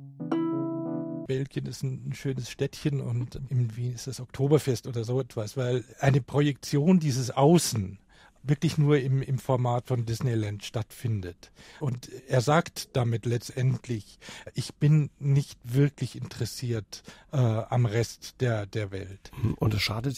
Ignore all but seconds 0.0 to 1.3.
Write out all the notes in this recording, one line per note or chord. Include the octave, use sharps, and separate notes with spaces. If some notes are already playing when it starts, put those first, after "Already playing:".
Already playing: C#3
E3 B3 D4
E4
C#3
E3 B3 D4